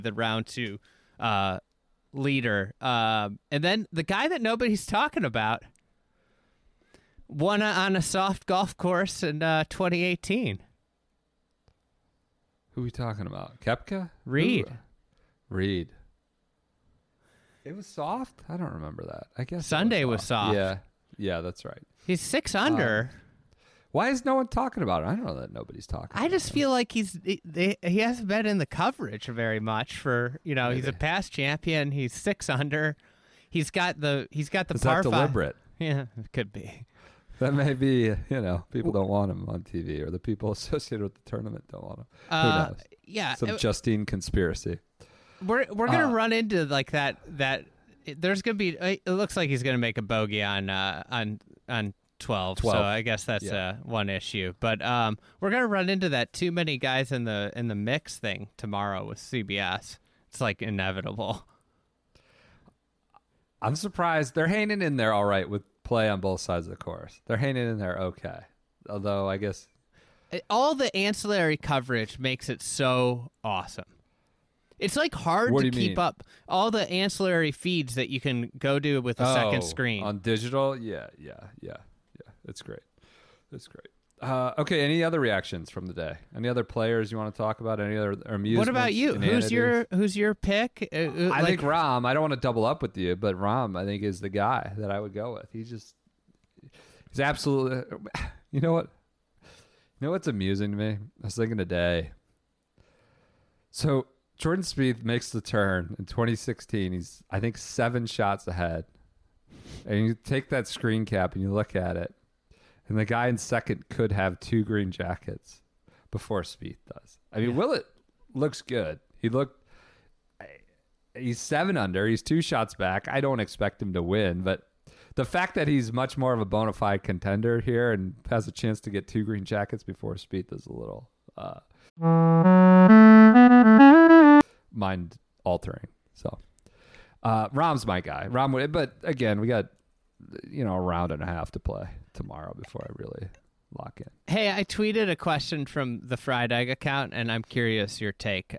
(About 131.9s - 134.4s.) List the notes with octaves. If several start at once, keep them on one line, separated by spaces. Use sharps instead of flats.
E3
F#3
A3
B3
B3
A3
C#4
E4
E4
D4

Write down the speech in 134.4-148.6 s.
mind altering. So, uh, Rahm's my guy. Rahm, but again, we got you know a round and a half to play tomorrow before I really lock in. Hey, I tweeted a question from the Fried Egg account, and I'm curious your take